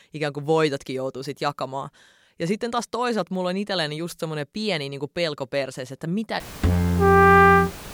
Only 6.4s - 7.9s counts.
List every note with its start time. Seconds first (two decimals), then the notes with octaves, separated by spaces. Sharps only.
6.63 F2
6.99 G4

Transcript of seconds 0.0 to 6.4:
ikään kuin voitotkin joutuu sitten jakamaan. Ja sitten taas toisaalta mulla on itselleni just semmoinen pieni niin pelko perseessä, että mitä